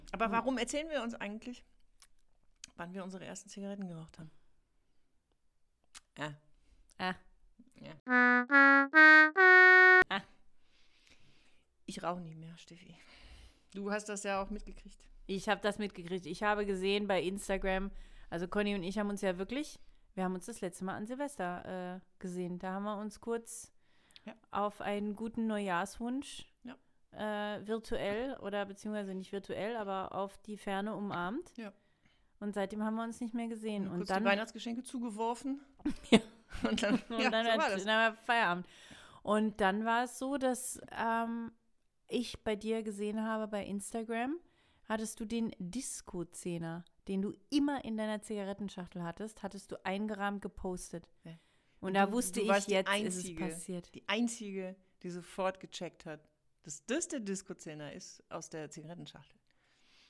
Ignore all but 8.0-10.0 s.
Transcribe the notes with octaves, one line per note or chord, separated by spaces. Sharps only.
B3
C#4
D#4
F#4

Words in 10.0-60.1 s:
Ah. Ich rauche nicht mehr, Steffi. Du hast das ja auch mitgekriegt. ich habe das mitgekriegt. Ich habe gesehen bei Instagram, also Conny und ich haben uns ja wirklich Wir haben uns das letzte Mal an Silvester äh, gesehen. Da haben wir uns kurz Ja. auf einen guten Neujahrswunsch Ja. äh, virtuell oder beziehungsweise nicht virtuell, aber auf die Ferne umarmt. Ja. Und seitdem haben wir uns nicht mehr gesehen. Und Kurz dann die Weihnachtsgeschenke zugeworfen. Ja. Und dann, Und ja, dann, so war das. dann war Feierabend. Und dann war es so, dass ähm, ich bei dir gesehen habe bei Instagram, hattest du den Disco-Zehner, den du immer in deiner Zigarettenschachtel hattest, hattest du eingerahmt gepostet. Ja. Und da Du- wusste du ich, jetzt ist es Einzige, passiert. Die einzige, die sofort gecheckt hat, dass das der Disco-Zehner ist aus der Zigarettenschachtel.